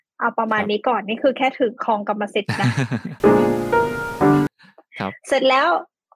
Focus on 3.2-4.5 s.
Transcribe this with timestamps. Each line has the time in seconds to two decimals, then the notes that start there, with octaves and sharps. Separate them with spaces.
3.24 A#2 F3 G#3 D4 G#4
3.72 A#4
4.21 D3 G3 D4